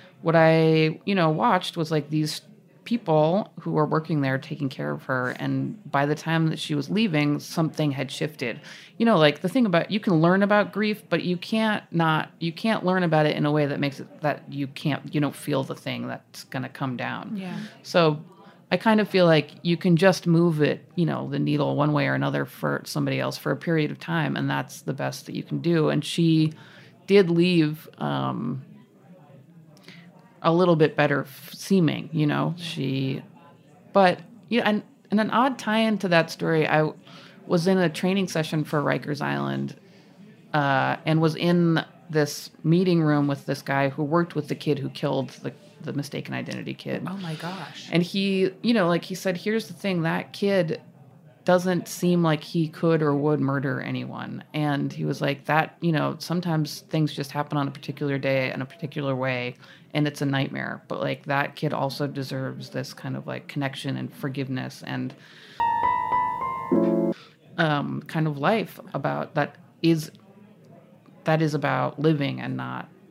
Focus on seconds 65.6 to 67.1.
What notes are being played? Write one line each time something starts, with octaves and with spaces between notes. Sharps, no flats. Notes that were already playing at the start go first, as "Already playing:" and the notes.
Already playing: A5 A#5
B5
B5
C6
F3 A3 C#4 E4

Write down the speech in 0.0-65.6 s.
what I you know watched was like these people who were working there taking care of her and by the time that she was leaving something had shifted. You know like the thing about you can learn about grief but you can't not you can't learn about it in a way that makes it that you can't you don't feel the thing that's going to come down. Yeah. so i kind of feel like you can just move it you know the needle one way or another for somebody else for a period of time and that's the best that you can do. And she did leave um a little bit better seeming, you know. She, but yeah, and, and an odd tie-in to that story. I was in a training session for Rikers Island, uh, and was in this meeting room with this guy who worked with the kid who killed the the mistaken identity kid. Oh my gosh. And he, you know, like he said, here's the thing that kid doesn't seem like he could or would murder anyone. And he was like, that, you know, sometimes things just happen on a particular day in a particular way and it's a nightmare. But like that kid also deserves this kind of like connection and forgiveness and